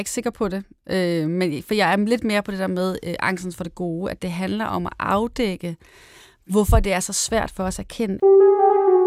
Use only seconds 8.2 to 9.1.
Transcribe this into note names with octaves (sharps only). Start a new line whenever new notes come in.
G4
G#4
G4
G#4
G4
F#4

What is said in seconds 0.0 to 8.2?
ikke sikker på det, øh, men, for jeg er lidt mere på det der med øh, angsten for det gode, at det handler om at afdække, hvorfor det er så svært for os at erkende,